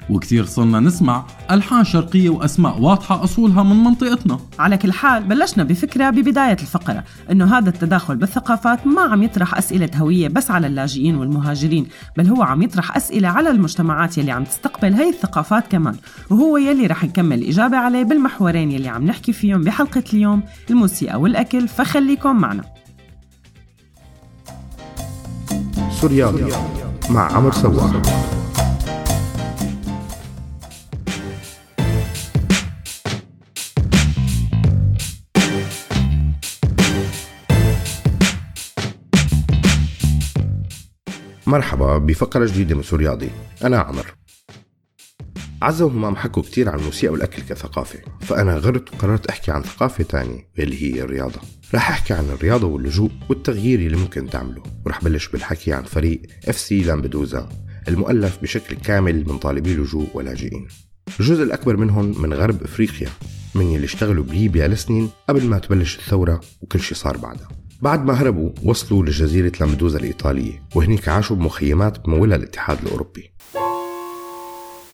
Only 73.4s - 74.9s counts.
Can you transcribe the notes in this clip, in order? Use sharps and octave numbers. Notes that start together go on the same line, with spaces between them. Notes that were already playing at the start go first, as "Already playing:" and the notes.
F4 C#5 A5 C6